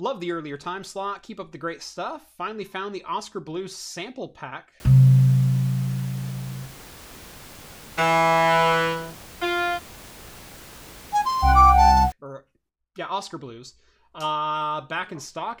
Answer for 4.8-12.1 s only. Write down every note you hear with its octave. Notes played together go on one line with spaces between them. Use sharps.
C3 F#3
E3
F4
G#5
C6
C2 F#5 G5
D6
A5